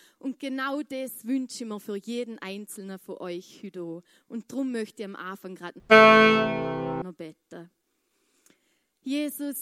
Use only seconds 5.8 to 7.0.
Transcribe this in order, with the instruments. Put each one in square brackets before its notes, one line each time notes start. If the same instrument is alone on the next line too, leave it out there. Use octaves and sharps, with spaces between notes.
[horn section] C3 E3 A3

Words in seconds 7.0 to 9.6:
noch beten. Jesus,